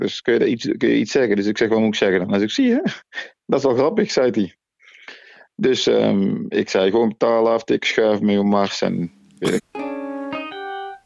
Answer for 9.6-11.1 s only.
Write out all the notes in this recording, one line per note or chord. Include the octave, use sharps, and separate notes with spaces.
C#4 D4 G#4
D#4 D#5
G4 F#5 G5